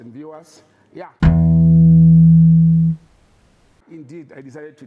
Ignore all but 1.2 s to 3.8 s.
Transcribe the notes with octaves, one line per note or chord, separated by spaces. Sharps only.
E2 E3